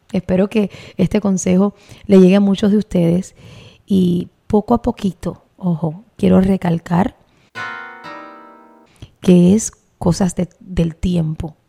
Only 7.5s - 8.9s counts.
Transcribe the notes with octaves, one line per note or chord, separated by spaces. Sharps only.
A#3 C4 F4 F#4 B4 C5
G3 D#4 E4